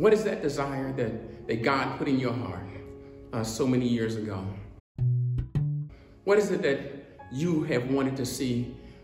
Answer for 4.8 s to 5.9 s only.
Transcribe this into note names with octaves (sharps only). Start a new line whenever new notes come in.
B2
E4
D3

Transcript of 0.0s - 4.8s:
What is that desire that, that God put in your heart uh, so many years ago?